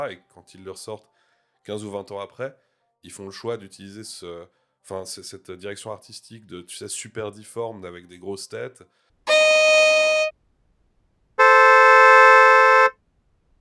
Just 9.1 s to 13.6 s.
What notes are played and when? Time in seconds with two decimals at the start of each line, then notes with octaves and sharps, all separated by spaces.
9.28 D#5
11.39 A4 C5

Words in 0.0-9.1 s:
Et quand ils le ressortent 15 ou 20 ans après, ils font le choix d'utiliser ce, enfin, cette direction artistique de, tu sais, super difforme, avec des grosses têtes,